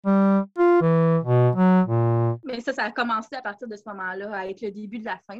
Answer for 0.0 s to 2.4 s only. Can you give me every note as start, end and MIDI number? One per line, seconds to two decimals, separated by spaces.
0.06 0.38 55
0.58 0.79 65
0.82 1.17 52
1.23 1.49 47
1.55 1.81 54
1.86 2.31 46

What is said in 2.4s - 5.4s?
Mais ça, ça a commencé à partir de ce moment-là à être le début de la fin.